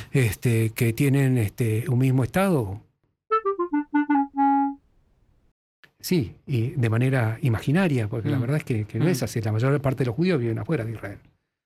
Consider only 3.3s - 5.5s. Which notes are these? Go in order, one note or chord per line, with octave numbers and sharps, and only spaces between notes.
A4
G4
F4
D4
D4
D4
C#4
C#4